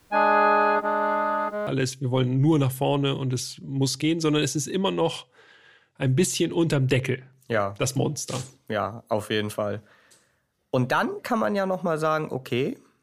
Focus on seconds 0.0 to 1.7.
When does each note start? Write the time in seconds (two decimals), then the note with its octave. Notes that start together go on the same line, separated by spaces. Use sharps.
0.12 G#3 D4 G#4 G#5
0.82 G#3 D4 G#4
1.52 G#3